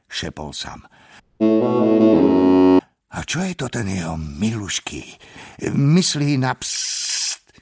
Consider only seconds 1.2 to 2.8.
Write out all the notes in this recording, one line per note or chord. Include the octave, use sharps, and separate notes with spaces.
A2
B2
A2
A2
E2
F#2